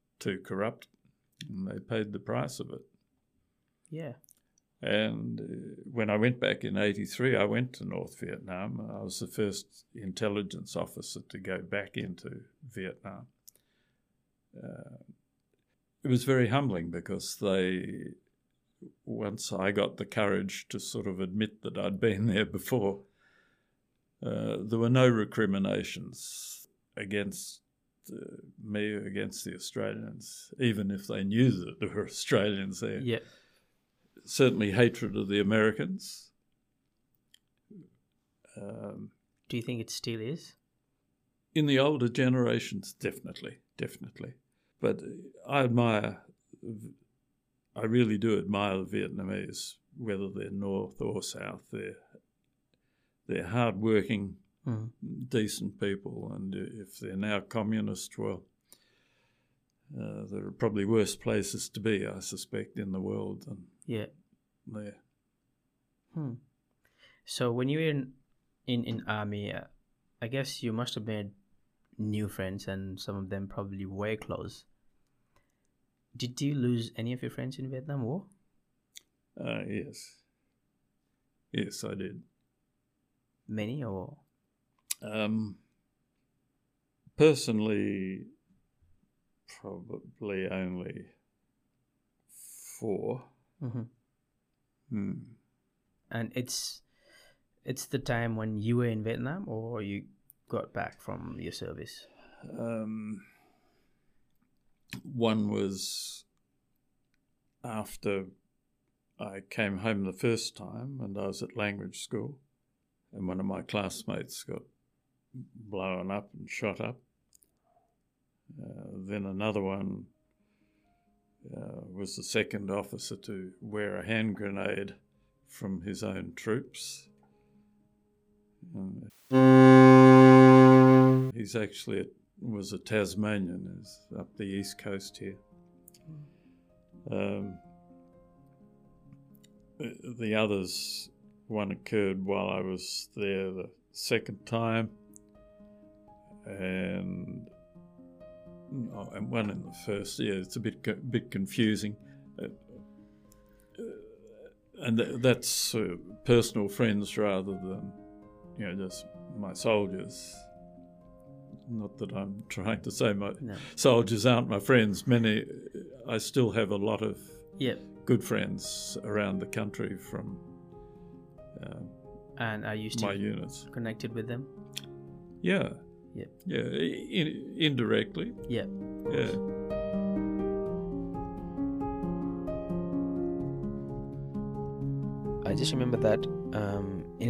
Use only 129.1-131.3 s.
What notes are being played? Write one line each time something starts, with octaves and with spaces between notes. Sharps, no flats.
C3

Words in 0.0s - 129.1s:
too corrupt, and they paid the price of it. Yeah. And uh, when I went back in 83, I went to North Vietnam. I was the first intelligence officer to go back into Vietnam. Uh, it was very humbling because they, once I got the courage to sort of admit that I'd been there before, uh, there were no recriminations against uh, me against the Australians, even if they knew that there were Australians there Yeah. certainly hatred of the Americans. Um, Do you think it still is? in the older generations, definitely, definitely. But I admire, I really do admire the Vietnamese, whether they're North or South. They're they're hardworking, Mhm. decent people, and if they're now communist, well, uh, there are probably worse places to be, I suspect, in the world than Yeah. there. Hmm. So when you were in in, in army, uh, I guess you must have made new friends, and some of them probably were close. Did you lose any of your friends in Vietnam War? Uh, yes. Yes, I did. Many or Um, personally, probably only four. Mhm. Hmm. and it's it's the time when you were in Vietnam or you got back from your service. Um, One was after I came home the first time and I was at language school, and one of my classmates got blown up and shot up. Uh, then another one uh, was the second officer to wear a hand grenade from his own troops. Uh,